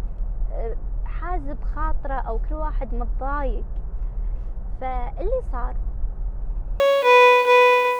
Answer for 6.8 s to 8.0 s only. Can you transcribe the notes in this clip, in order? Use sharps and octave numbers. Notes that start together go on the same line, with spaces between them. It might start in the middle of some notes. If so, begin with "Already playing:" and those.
Already playing: C#5
B4
B4